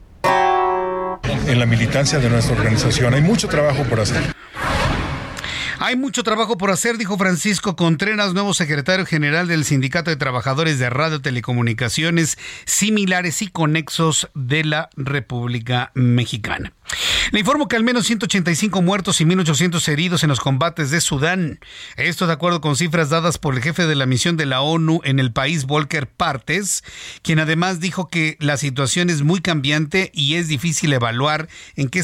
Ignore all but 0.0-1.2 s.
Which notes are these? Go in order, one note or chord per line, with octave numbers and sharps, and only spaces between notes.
F#3 E4 G4